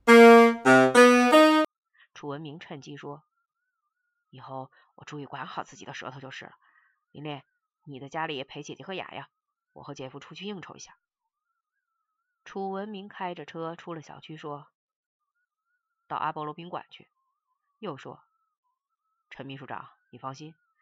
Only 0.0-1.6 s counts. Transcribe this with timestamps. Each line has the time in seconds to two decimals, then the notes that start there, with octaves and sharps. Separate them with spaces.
0.07 A#3
0.66 C3
0.96 B3
1.32 D#4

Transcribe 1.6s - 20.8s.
楚文明趁机说：“以后我注意管好自己的舌头就是了。琳琳，你在家里陪姐姐和雅雅，我和姐夫出去应酬一下。”楚文明开着车出了小区，说到阿波罗宾馆去。又说：“陈秘书长，你放心，